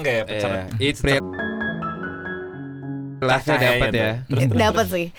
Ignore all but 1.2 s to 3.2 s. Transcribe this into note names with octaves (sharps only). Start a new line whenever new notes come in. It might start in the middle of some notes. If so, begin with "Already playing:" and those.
Already playing: F#2
A6
A3 G#6
G#6
E3
E6
F#2
F#6
F#3 G#6
C#3
C#3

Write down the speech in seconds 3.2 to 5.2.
love-nya cahayanya dapet ya. Dapat sih.